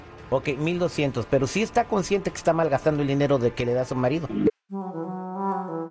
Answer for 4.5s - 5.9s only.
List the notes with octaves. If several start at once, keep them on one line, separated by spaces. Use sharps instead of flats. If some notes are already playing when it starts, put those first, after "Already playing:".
G3
F#3
E3
F#3
G3
F#3
E3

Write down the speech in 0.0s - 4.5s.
Ok, 1200, pero sí está consciente que está malgastando el dinero de que le da a su marido.